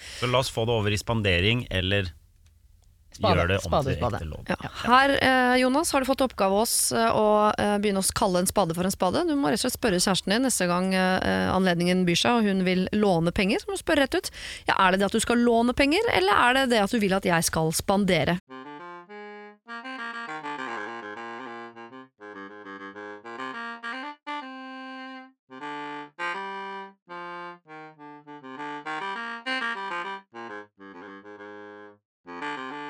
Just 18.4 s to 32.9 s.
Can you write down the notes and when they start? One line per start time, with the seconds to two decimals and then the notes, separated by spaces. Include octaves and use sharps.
18.50 C3
18.64 D3
18.79 F3
19.09 G#3
19.68 A#3
19.84 C4
19.98 A#3
20.13 A#3
20.27 D#3
20.43 D3
20.58 C3
20.67 A#2
20.77 G#2
20.87 A#2
21.02 G#2
21.16 A#2
21.39 C3
21.46 A#2
21.75 A#2
21.91 C3
22.21 G#2
22.34 G2
22.49 G#2
22.64 G2
22.79 G2
22.95 G#2
23.24 A#2
23.38 C3
23.53 A#3
23.83 A#3
23.93 C4
24.03 D4
24.27 D4
24.42 C4
25.51 C3
25.60 D3
26.19 F3
26.34 G3
27.09 F3
27.67 D#3
27.97 D3
28.27 D3
28.42 C3
28.57 D3
28.86 D#3
29.01 G3
29.15 A#3
29.46 C4
29.61 A#3
29.75 G3
29.90 F3
30.04 G3
30.34 A#2
30.49 G#2
30.79 G2
30.93 F2
31.02 G#2
31.08 G2
31.24 G#2
31.38 G#2
32.26 F2
32.41 D3
32.57 C3
32.71 D3